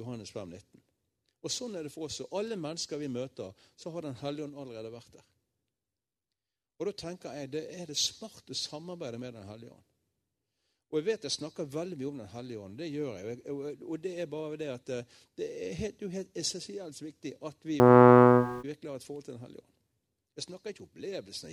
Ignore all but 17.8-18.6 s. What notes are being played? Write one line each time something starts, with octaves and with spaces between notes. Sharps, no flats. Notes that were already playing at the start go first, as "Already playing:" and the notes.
Already playing: B2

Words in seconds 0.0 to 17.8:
Johannes 5, 19. Og sånn er det for oss. Alle mennesker vi møter, så har Den hellige ånd allerede vært der. Og da tenker jeg det er det smarte samarbeidet med Den hellige ånd. Og jeg vet jeg snakker veldig mye om Den hellige ånd. Det gjør jeg. Og det er bare det at eh, det er helt, helt essensielt viktig at vi